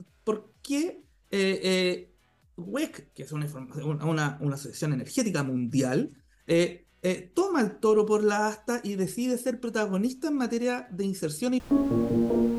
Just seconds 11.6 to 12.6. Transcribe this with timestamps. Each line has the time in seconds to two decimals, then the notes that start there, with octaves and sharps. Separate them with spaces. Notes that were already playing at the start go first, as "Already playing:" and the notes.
11.71 C#4
11.91 A#2
12.10 A#2
12.30 A#3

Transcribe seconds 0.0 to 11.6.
por qué eh, eh, WEC, que es una, una, una asociación energética mundial, toma el toro por la asta y decide ser protagonista en materia de inserción y